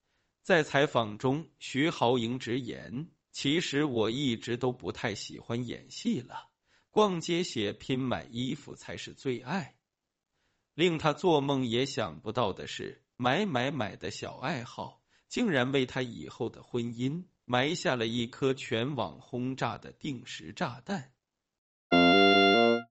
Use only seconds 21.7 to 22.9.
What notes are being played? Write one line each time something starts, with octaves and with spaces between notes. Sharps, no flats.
F2 F5
G2
G2
A#2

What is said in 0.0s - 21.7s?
在采访中，徐豪莹直言：“其实我一直都不太喜欢演戏了，逛街写拼买衣服才是最爱。”令他做梦也想不到的是，买买买的小爱好竟然为他以后的婚姻埋下了一颗全网轰炸的定时炸弹。